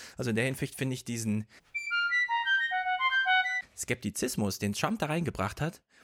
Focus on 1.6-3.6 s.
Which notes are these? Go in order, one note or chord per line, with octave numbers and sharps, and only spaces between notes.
D7
F6
B6
A#5
G6
A#6
F#5
F#5
C6
G6
F#5
B6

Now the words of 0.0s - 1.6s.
Also in der Hinsicht finde ich diesen